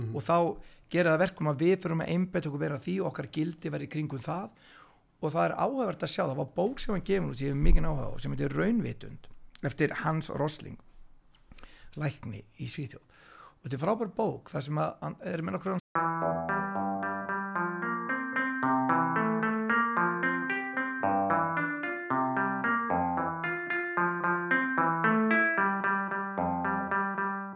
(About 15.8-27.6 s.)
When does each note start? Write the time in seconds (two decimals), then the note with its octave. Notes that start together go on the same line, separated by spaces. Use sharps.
15.95 E3
16.22 E2
16.49 G3
16.75 G2
17.03 G3
17.29 G3
17.56 F3
17.82 A#3
18.09 C4
18.36 C4
18.63 C3
18.89 E3
19.16 A3
19.43 A3
19.70 A#3
19.97 F3
20.23 C4
20.50 G4
20.77 C4
21.03 G2
21.30 E3
21.57 D4
21.83 F4
22.10 C3
22.37 G3
22.64 A#3
22.90 F2
23.17 E3
23.44 F4
23.70 F4
23.97 F3
24.24 F3
24.51 C4
24.78 E3
25.04 A3
25.31 E4
25.58 G3
25.84 G3
26.11 G3
26.38 F2
26.65 G3
26.91 G3
27.18 G3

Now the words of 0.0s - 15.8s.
-hmm. og þá gera það verkum að við fyrir að einbæta okkur vera því okkar gildi verið kringum það og það er áhugavert að sjá það var bók sem hann gefur og sem ég hef mikið áhuga á sem heitir Raunvitund eftir Hans Rosling lækni í Svíþjóð og þetta er frábær bók þar sem að er með okkur